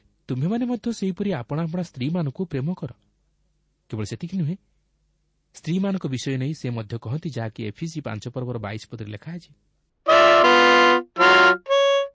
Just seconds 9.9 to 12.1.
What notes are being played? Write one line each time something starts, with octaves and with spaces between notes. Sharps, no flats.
F4 D5 E5
B3 F4
F#3 F4 F6
C#5